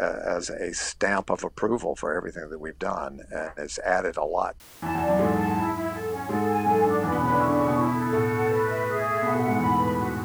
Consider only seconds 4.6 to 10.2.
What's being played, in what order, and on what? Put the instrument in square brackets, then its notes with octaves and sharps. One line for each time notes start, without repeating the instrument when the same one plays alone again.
[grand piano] E2 E3 [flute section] A5
[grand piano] E2 E3
[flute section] D5
[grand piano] F#2 F#3
[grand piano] G#2 G#3 [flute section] A4
[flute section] A5
E4
E4
A4
C#4
[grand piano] G#2 G#3 [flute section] A4
[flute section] G#5
[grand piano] F#2 F#3 [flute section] A4
[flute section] D4
[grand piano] E2 E3 [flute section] B4
[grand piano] B2 B3
[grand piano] C#3 C#4 [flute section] B4
[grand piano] D3 D4
[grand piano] E3 E4 [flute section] C#6
[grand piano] D3 D4
[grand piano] C#3 C#4 [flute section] C#6
[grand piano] B2 B3
[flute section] E4
A4
[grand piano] A2 A3 [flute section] F#5
[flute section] A4
B4
E5
G#4
E5
[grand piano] B2 B3 [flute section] F#5
[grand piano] A2 A3
[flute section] F#5
[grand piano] G#2 G#3
[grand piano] E2 E3 [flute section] B5
[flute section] B4
F#4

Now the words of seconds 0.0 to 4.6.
as a stamp of approval for everything that we've done, and it's added a lot